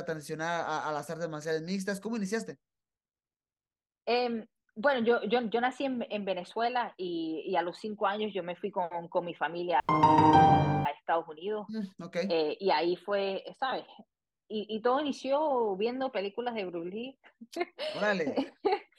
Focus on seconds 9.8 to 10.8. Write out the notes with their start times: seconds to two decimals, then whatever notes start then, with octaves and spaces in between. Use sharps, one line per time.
9.89 D#3 C6
10.03 D#3 A#5
10.18 D#3 A#5
10.33 F2 G5
10.48 G1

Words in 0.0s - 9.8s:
a transicionar a, a las artes marciales mixtas. ¿Cómo iniciaste? Eh, bueno, yo, yo, yo nací en, en Venezuela y, y, a los cinco años yo me fui con, con mi familia